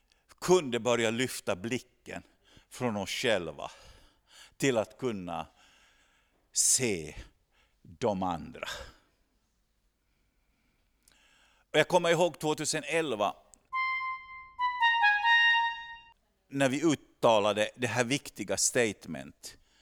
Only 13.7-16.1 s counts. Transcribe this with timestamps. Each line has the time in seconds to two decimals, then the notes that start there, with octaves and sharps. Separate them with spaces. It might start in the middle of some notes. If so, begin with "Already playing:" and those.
13.73 C6
14.59 B5
14.80 A#5
15.01 G#5
15.23 A#5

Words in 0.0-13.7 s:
kunde börja lyfta blicken från oss själva till att kunna se de andra. Jag kommer ihåg 2011